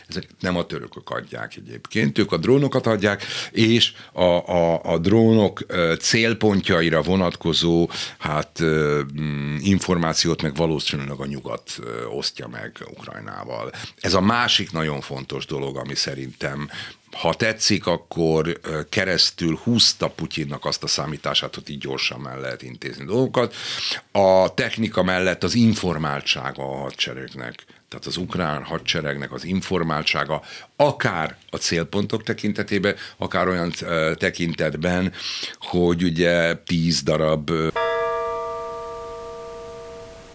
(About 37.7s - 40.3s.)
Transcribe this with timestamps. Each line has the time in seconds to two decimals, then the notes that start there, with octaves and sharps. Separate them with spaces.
37.76 A#4 E5 A#5 D6 G#6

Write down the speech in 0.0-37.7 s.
Ezek nem a törökök adják egyébként, ők a drónokat adják, és a, a, a drónok célpontjaira vonatkozó hát információt meg valószínűleg a nyugat osztja meg Ukrajnával. Ez a másik nagyon fontos dolog, ami szerintem ha tetszik, akkor keresztül húzta Putyinnak azt a számítását, hogy így gyorsan meg lehet intézni dolgokat. A technika mellett az informáltsága a hadseregnek, tehát az ukrán hadseregnek az informáltsága, akár a célpontok tekintetében, akár olyan tekintetben, hogy ugye tíz darab,